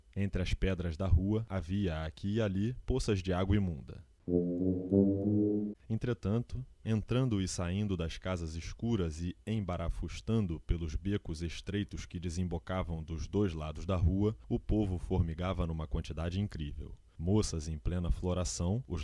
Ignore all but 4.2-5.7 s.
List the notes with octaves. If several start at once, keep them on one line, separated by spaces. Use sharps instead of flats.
F2
F#2
G2
G#2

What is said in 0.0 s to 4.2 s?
Entre as pedras da rua havia aqui e ali poças de água imunda.